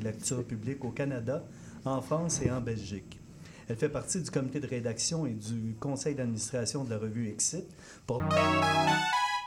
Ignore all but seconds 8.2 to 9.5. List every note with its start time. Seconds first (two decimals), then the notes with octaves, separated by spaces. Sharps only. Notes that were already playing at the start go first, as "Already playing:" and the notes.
Already playing: F#2 D#3
8.31 D#5
8.37 C#5 E5
8.62 E5 G#5
8.87 F#5 A5
9.13 G#5 B5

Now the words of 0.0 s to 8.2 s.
lectures publiques au Canada, en France et en Belgique. Elle fait partie du comité de rédaction et du conseil d'administration de la revue Exit, pour